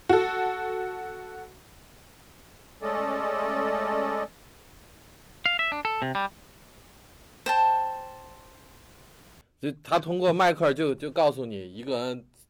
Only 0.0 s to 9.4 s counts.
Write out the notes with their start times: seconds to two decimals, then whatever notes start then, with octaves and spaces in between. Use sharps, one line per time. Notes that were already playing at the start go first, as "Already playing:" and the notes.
0.09 F#4 A4
2.82 G#3 A3 C#4 A4 D5 D#5
5.46 F5
5.59 E5
5.72 D4
5.85 A4
6.02 C3
6.15 G3
7.46 C5 G5 A5